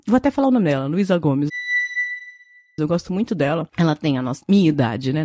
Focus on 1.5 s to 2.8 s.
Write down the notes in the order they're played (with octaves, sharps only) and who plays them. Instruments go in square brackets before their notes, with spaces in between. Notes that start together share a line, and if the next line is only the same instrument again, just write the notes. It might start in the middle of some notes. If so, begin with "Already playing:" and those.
Already playing: [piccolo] B6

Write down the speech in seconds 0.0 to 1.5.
Vou até falar o nome dela, Luísa Gomes.